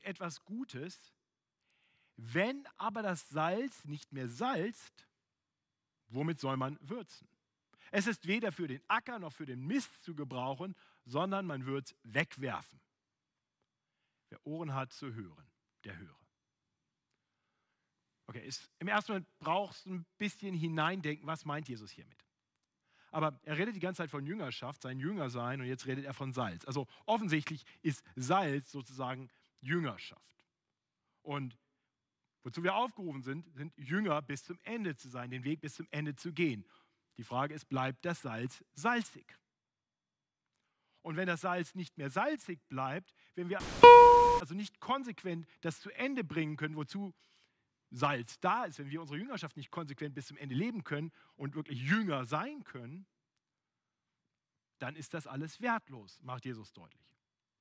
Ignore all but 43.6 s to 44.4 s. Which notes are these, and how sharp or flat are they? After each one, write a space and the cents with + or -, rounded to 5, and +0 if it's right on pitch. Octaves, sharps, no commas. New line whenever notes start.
B4 -45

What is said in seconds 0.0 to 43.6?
etwas Gutes, wenn aber das Salz nicht mehr salzt, womit soll man würzen? Es ist weder für den Acker noch für den Mist zu gebrauchen, sondern man wird es wegwerfen. Wer Ohren hat zu hören, der höre. Okay, ist, im ersten Moment brauchst du ein bisschen hineindenken, was meint Jesus hiermit? Aber er redet die ganze Zeit von Jüngerschaft, sein Jünger sein, und jetzt redet er von Salz. Also offensichtlich ist Salz sozusagen Jüngerschaft. Und wozu wir aufgerufen sind, sind Jünger bis zum Ende zu sein, den Weg bis zum Ende zu gehen. Die Frage ist, bleibt das Salz salzig? Und wenn das Salz nicht mehr salzig bleibt, wenn wir